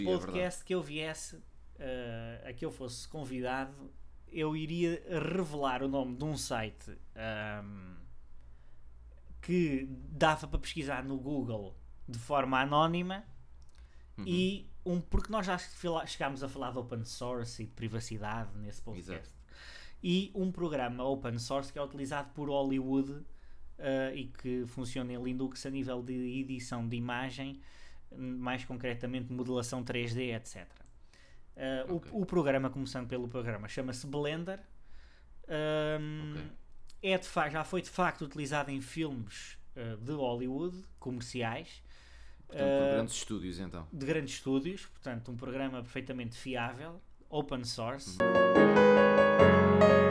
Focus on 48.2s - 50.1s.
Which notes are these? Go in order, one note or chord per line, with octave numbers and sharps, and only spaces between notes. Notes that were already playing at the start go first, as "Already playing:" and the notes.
Already playing: A#2 F#3 A#3 C#4 C#5
C#5
D#3 G#3 D#4 C#5
B4
C#5
C#5
F#2 C#3 G#3 C#5
D#5
C#5